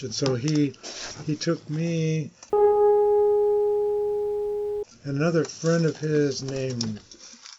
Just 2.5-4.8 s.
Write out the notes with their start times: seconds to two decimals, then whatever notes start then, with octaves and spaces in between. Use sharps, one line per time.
2.53 G#4